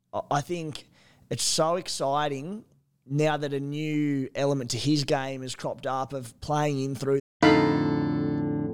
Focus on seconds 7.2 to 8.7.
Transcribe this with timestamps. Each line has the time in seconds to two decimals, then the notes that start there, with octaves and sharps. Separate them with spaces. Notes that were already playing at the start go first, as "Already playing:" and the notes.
7.43 F2 A2 D3 D#4 A4 F5 B5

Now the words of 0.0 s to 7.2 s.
I think it's so exciting now that a new element to his game has cropped up of playing in through